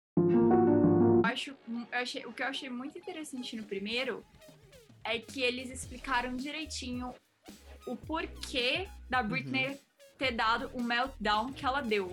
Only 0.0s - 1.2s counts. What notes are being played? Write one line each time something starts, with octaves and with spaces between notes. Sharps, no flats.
F3
A#3
F#4
D4
F3
A#3